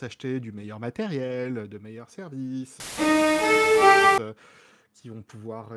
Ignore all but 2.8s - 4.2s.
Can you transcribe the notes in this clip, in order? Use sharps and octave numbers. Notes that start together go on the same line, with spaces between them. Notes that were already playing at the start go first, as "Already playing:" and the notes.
D#4
A4
G4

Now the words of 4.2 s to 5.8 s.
euh, qui vont pouvoir